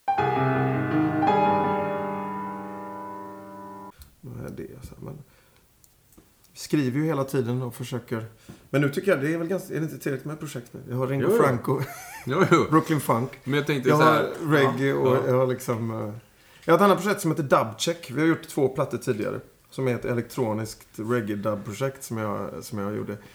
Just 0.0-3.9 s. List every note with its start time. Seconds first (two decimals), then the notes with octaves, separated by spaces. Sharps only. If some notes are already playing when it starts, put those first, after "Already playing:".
0.08 G5
0.18 C2 G#4 G#5
0.36 C3
0.55 C2
0.73 G#2
0.91 D#3
1.09 D#3
1.22 G5
1.27 G3 G#4 G#5
1.45 G2
1.64 G3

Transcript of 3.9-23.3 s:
nu har jag det. Så här, men skriver ju hela tiden och försöker. Men nu tycker jag det är väl ganska, är det inte tillräckligt med projekt nu? Jag har Ringo Jo, jo. Franco, Jo, jo. Brooklyn Funk. Men jag tänkte Jag så har här... reggae ja, och ja. jag har liksom... eh, Jag har ett annat projekt som heter Dubcheck. Vi har gjort två plattor tidigare. Som är ett elektroniskt reggae-dub-projekt som jag, som jag gjorde.